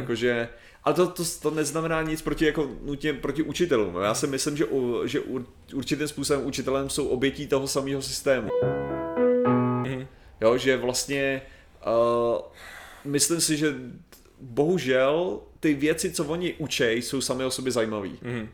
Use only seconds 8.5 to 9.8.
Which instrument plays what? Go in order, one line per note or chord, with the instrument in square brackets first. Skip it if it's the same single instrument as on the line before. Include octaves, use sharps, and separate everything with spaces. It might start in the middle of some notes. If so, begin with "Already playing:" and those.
Already playing: [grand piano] B4
[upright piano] C#2
E4
[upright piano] B3 [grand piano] B4
[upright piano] B2 [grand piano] G#4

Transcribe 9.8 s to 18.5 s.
Mm-hmm. Jo, že vlastně uh, myslím si, že bohužel ty věci, co oni učej, jsou sami o sobě zajímavé. Mm-hmm.